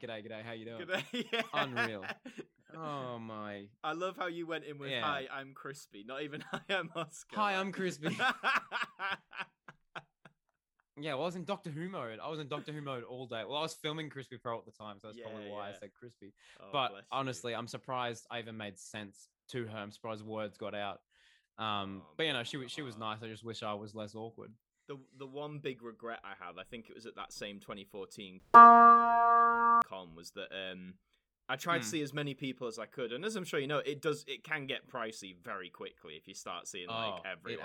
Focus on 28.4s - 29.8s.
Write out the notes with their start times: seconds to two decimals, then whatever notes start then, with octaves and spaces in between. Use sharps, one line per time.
28.54 A#3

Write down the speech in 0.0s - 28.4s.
G'day g'day how you doing? Good- yeah. Unreal. oh my. I love how you went in with Yeah. "Hi, I'm Crispy," not even "Hi, I'm Oscar." hi i'm crispy. Yeah well, i was in doctor who mode. I was in doctor who mode all day. Well i was filming crispy pro at the time so that's probably Yeah, why i said crispy. Oh, but bless you. honestly i'm surprised i even made sense to her. I'm surprised words got out. Um Oh, but you know she was she was nice. I just wish i was less awkward the the one big regret I have, I think it was at that same 2014